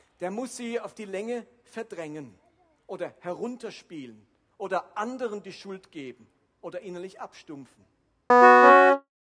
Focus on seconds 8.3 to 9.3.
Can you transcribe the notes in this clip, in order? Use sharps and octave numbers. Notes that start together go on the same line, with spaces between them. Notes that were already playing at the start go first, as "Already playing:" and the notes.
Already playing: B3
F#4
C#4